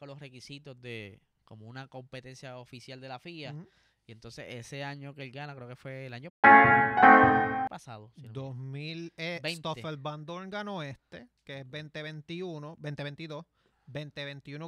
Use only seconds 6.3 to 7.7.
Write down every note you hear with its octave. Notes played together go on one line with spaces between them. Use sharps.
A3 C#4 F4 G#5
F#5
A3 C4 D#4 G5